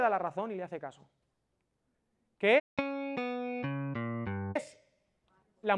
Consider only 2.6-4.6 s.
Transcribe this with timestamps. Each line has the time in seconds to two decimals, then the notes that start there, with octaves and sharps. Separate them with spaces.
2.79 C#4
3.17 B3
3.64 C#3
3.95 A#2
4.27 G2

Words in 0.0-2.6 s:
da la razón y le hace caso que